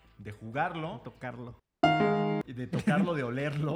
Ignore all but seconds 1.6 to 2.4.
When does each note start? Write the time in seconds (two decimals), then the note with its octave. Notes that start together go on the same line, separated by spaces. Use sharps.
1.83 D#3 F5
2.00 G#3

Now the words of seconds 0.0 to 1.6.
de jugarlo, Tocarlo.